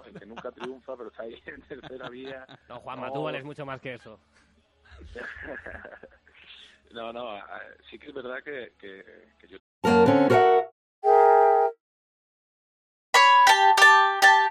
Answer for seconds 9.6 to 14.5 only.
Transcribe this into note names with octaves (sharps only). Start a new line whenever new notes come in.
F#2 A#3 A4 A#4 A5
D3 C4 C#4
F#4 A#4 C5 D#5 E5 F#5
G#4 A#4 E5 G5
C#5 B5
G4 A5
G4 A5
G4 A5